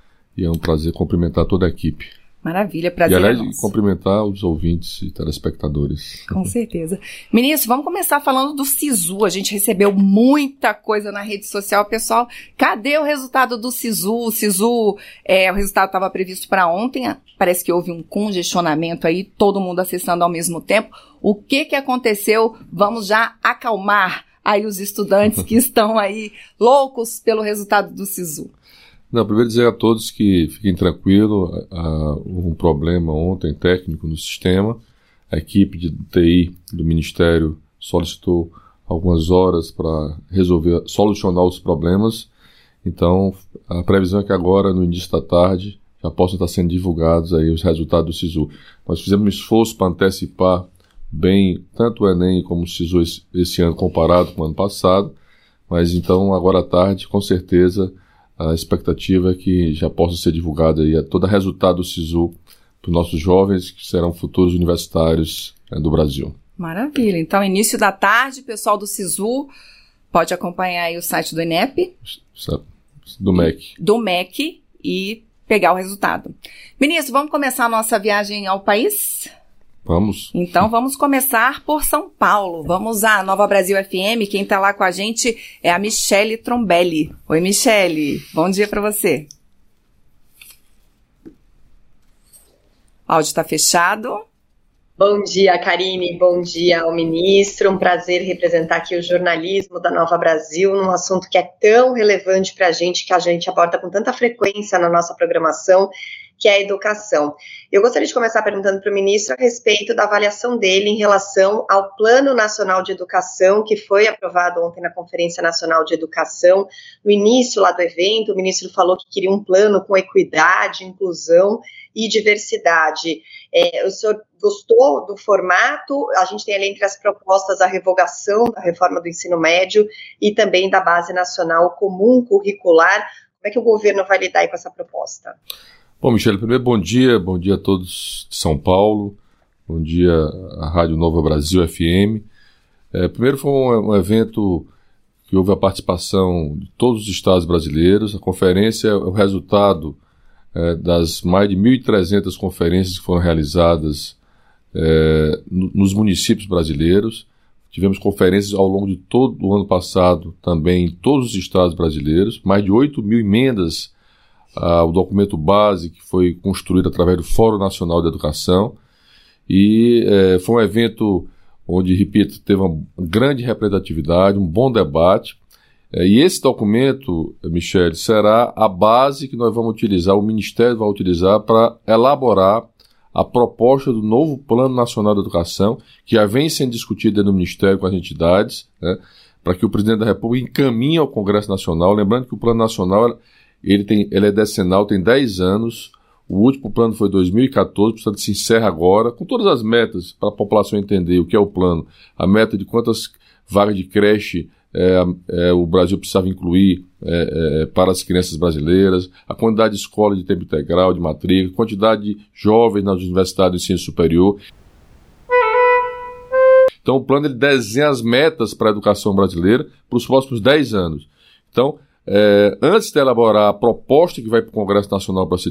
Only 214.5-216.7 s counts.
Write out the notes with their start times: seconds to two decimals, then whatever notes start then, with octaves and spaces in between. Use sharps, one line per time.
215.31 B4
215.42 A4
215.54 B4
216.32 C5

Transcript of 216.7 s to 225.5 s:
Então o plano ele desenha as metas para a educação brasileira para os próximos 10 anos. Então, é, antes de elaborar a proposta que vai para o Congresso Nacional para ser